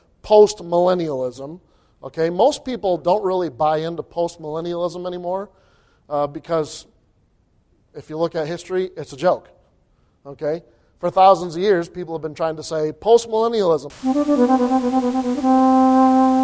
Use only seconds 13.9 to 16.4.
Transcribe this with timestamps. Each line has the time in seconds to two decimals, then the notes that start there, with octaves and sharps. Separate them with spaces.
14.03 C4
14.14 D4
14.26 D4
14.37 B3
14.47 C4
14.58 B3
14.69 C4
14.81 B3
14.91 C4
15.01 B3
15.12 C4
15.23 B3
15.36 D4
15.42 C4